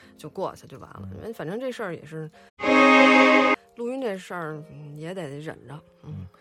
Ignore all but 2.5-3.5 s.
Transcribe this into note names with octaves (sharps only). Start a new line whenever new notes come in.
C4 D#4 G#4 C5 C#5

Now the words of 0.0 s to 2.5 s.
就过去就完了。因为反正这事儿也是